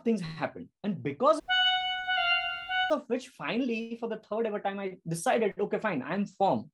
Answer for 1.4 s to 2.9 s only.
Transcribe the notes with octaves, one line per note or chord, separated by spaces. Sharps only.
F#5
F#5
F5
F#5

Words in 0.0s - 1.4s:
things happened. And because